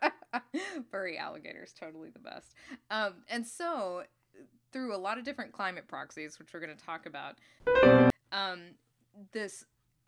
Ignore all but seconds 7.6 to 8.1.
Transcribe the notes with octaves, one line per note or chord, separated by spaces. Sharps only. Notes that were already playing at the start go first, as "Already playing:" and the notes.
B4
C5
B2 G3 C4 D5